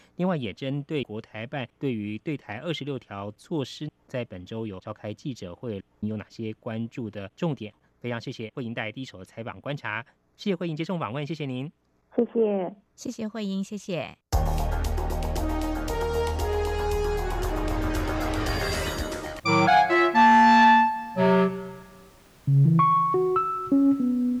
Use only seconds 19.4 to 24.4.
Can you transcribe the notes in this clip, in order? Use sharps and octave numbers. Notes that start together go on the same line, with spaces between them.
A2 D#3 F#3 D6
F5 F#5 G#5
F4 C#5 E5
A#3 A5
C3 F#3
C#3
E3
C#6
F#4
E6
C#4
B3